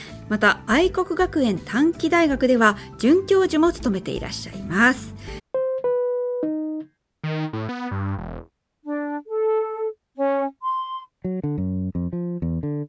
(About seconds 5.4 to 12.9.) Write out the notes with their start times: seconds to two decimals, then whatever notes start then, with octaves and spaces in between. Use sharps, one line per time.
5.54 C5
5.84 B4
6.43 D#4
7.24 D#3
7.53 A2
7.69 B3
7.91 G2
8.18 E1
8.84 D4
9.28 A4
10.16 C#4
10.63 C6
11.24 F#3
11.44 D3
11.58 F#2
11.95 F2
12.13 F3
12.42 E2
12.63 D3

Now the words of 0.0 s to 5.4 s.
また愛国学園短期大学では准教授も務めていらっしゃいます